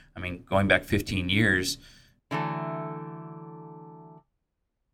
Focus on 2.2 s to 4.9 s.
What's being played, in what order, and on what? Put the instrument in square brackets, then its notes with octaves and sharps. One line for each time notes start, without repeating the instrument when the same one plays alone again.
[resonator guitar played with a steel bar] D3 E3 F#3 A3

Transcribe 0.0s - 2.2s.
i mean going back 15 years